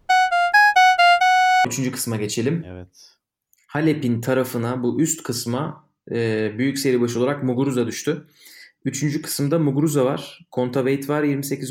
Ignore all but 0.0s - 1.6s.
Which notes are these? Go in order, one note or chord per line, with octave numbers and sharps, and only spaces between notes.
F#5
F5
G#5
F#5
F5
F#5